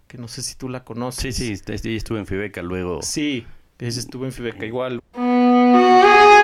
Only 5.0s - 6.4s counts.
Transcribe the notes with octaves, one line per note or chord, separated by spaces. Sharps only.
B3
F#4
G#4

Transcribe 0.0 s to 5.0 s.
que no sé si tú la conoces. Sí, sí, est- est- estuve en Fibeca luego. Sí, ella estuvo en Fibeca, igual